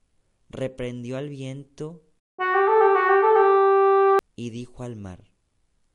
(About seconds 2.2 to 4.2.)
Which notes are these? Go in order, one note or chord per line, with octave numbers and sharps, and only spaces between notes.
F#4
G4
A4
G4
F#4
G4
A4
G4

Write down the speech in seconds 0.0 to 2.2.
reprendió al viento